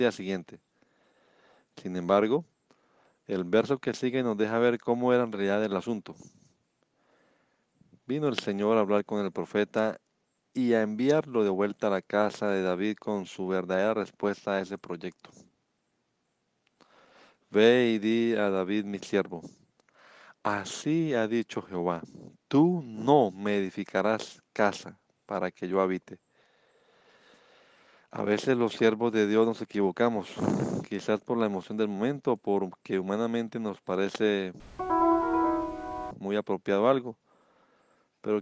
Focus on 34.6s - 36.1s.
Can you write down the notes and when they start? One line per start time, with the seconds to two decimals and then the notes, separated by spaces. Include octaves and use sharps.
34.79 F#4
34.90 E4
35.01 E4
35.11 F#4
35.22 A#4
35.33 B4
35.43 D#4